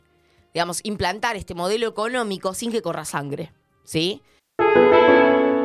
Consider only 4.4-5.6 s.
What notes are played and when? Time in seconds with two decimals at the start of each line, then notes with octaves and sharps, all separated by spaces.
4.59 G#4 A4
4.75 B3 B4
4.92 E4 A4
5.08 C#4 C#5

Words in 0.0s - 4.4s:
digamos, implantar este modelo económico sin que corra sangre, ¿sí?